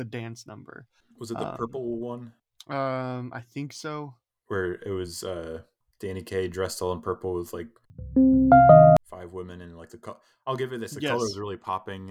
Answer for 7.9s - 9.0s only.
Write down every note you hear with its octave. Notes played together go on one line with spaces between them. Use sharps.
C2
C4
C2
C3 F5
D#3 D#5